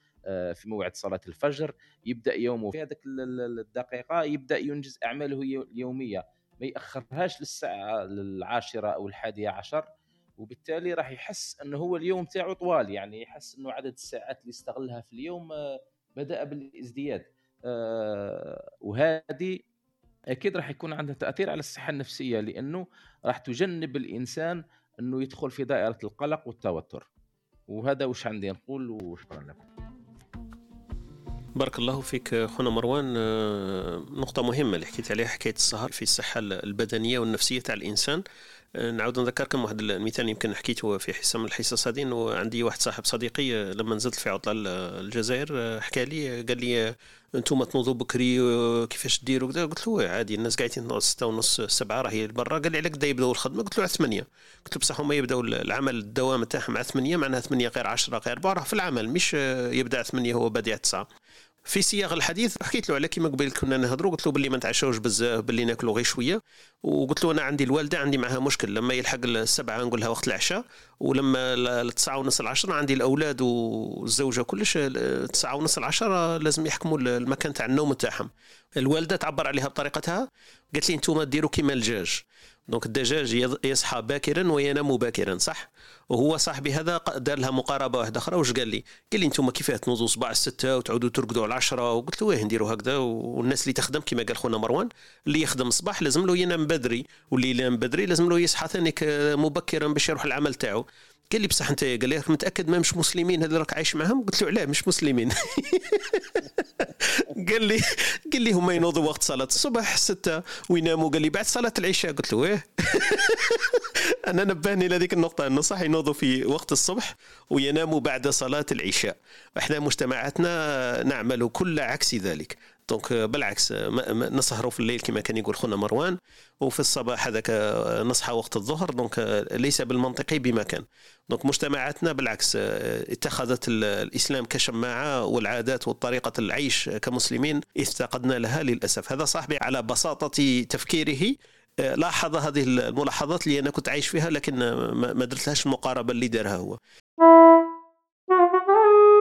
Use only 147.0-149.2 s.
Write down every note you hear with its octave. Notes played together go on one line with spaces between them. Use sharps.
E4
F#4
F4
F#4
G4
A4
G#4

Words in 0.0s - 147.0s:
آه، في موعد صلاة الفجر يبدأ يومه في هذيك الدقيقة يبدأ ينجز أعماله اليومية. ما يأخرهاش للساعة العاشرة أو الحادية عشر وبالتالي راح يحس إنه هو اليوم تاعو طوال. يعني يحس إنه عدد الساعات اللي استغلها في اليوم آه، بدأ بالازدياد. آه، وهذه أكيد راح يكون عندها تأثير على الصحة النفسية لأنه راح تجنب الإنسان إنه يدخل في دائرة القلق والتوتر. وهذا وش عندي نقول وشكرا لكم. بارك الله فيك خونا مروان. آه، نقطة مهمة اللي حكيت عليها حكاية السهر في الصحة البدنية والنفسية تاع الإنسان. آه، نعاود نذكركم واحد المثال يمكن حكيته في حصة من الحصص هذه إنه عندي واحد صاحب صديقي آه، لما نزلت في عطلة الجزائر حكى لي قال لي أنتم تنوضوا بكري كيفاش ديروا؟ كذا قلت له عادي الناس قاعدين تنوض ستة ونص سبعة راهي برا قال لي على كدا يبداو الخدمة؟ قلت له على ثمانية. قلت له بصح هما يبداو العمل الدوام تاعهم على ثمانية معناها ثمانية غير عشرة غير أربعة راه في العمل مش يبدأ على ثمانية هو بادي على تسعة. في سياق الحديث حكيت له على كيما قبيل كنا نهضروا قلت له باللي ما نتعشاوش بزاف باللي ناكلوا غير شوية. وقلت له أنا عندي الوالدة عندي معها مشكل لما يلحق السبعة نقول لها وقت العشاء ولما التسعة ونص العشرة عندي الأولاد والزوجة كلش التسعة ونص العشرة لازم يحكموا المكان تاع النوم تاعهم. الوالدة تعبر عليها بطريقتها قالت لي أنتم ديروا كيما الدجاج. donc الدجاج يصحى باكرا وينام باكرا صح؟ وهو صاحبي هذا دار لها مقاربة واحدة أخرى. واش قال لي؟ قال لي أنتم كيفاه تنوضوا صباح الستة وتعودوا ترقدوا على العشرة وقلت له واه نديروا هكذا. والناس اللي تخدم كما قال خونا مروان اللي يخدم الصباح لازم له ينام بدري واللي ينام بدري لازم له يصحى ثاني مبكرا باش يروح العمل تاعو. قال لي بصح انت قال لي متأكد ما مش مسلمين هذول راك عايش معهم قلت له علاه مش مسلمين. قال لي قال لي هما ينوضوا وقت صلاة الصبح ستة ويناموا. قال لي بعد صلاة العشاء. قلت له إيه أنا نبهني لهذيك النقطة إنه صح ينوضوا في وقت الصبح ويناموا بعد صلاة العشاء. إحنا مجتمعاتنا نعمل كل عكس ذلك. donc بالعكس نسهروا في الليل كما كان يقول خونا مروان وفي الصباح هذاك نصحى وقت الظهر. donc ليس بالمنطقي بما كان. donc مجتمعاتنا بالعكس اتخذت الإسلام كشماعة والعادات وطريقه العيش كمسلمين افتقدنا لها للأسف. هذا صاحبي على بساطة تفكيره لاحظ هذه الملاحظات اللي أنا كنت عايش فيها لكن ما درتلهاش المقاربه اللي دارها هو.